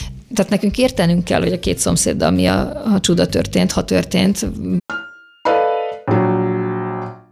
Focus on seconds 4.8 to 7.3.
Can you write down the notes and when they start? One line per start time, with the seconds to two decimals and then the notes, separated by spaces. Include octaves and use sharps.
4.90 F6
5.45 A4 B4 D5 D#5 F5 B5
6.08 A#1 F#3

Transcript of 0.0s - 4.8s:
tehát nekünk értenünk kell, hogy a két szomszéddal mi a, a csuda történt, ha történt,